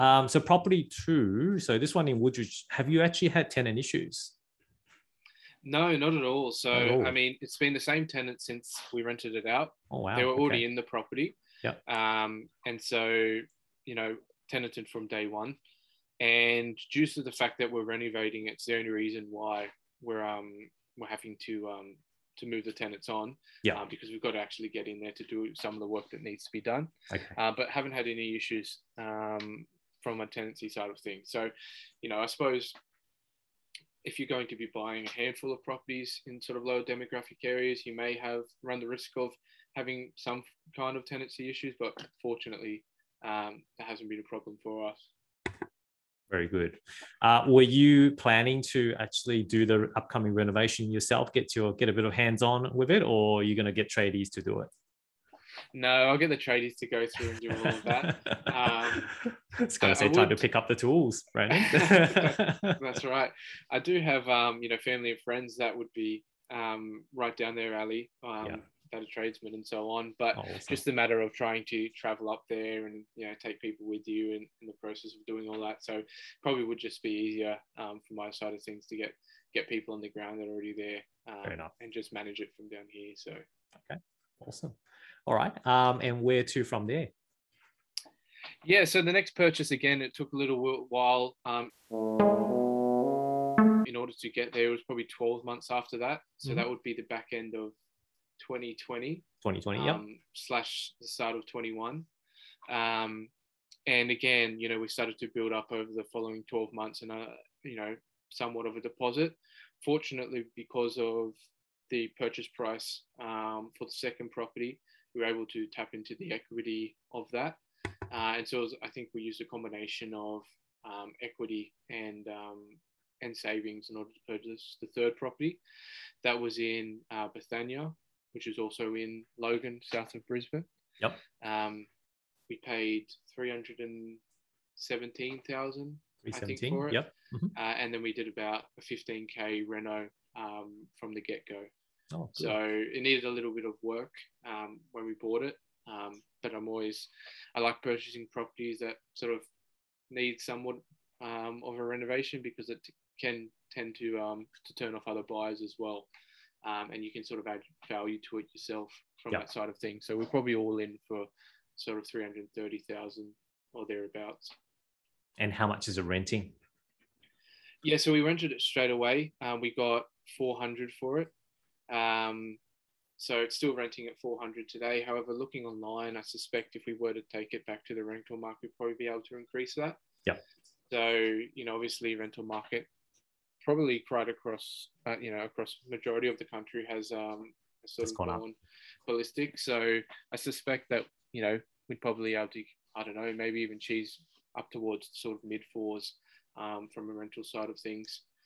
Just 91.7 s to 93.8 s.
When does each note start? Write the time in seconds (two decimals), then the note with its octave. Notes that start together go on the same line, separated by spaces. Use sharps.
91.92 A2
92.20 G#3
92.48 B2
93.03 C#3
93.58 A3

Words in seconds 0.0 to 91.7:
Um, so property two. So this one in Woodridge, have you actually had tenant issues? No, not at all. So at all. I mean, it's been the same tenant since we rented it out. Oh wow! They were already okay. in the property. Yeah. Um, and so you know, tenanted from day one. And due to the fact that we're renovating, it's the only reason why we're um we're having to um to move the tenants on. Yeah. Uh, because we've got to actually get in there to do some of the work that needs to be done. Okay. Uh, but haven't had any issues um, from a tenancy side of things. So, you know, I suppose if you're going to be buying a handful of properties in sort of lower demographic areas, you may have run the risk of having some kind of tenancy issues. But fortunately, um, that hasn't been a problem for us. Very good. Uh, were you planning to actually do the upcoming renovation yourself, get your get a bit of hands on with it, or are you going to get tradies to do it? No, I'll get the tradies to go through and do all of that. Um, it's going to say time to pick up the tools, right? That's right. I do have, um, you know, family and friends that would be um, right down their alley. Um, yeah are tradesmen and so on. But oh, just a matter of trying to travel up there and you know take people with you in, in the process of doing all that. So probably would just be easier um, from my side of things to get get people on the ground that are already there um, and just manage it from down here. So okay, awesome. All right, um, and where to from there? Yeah, so the next purchase again, it took a little while um,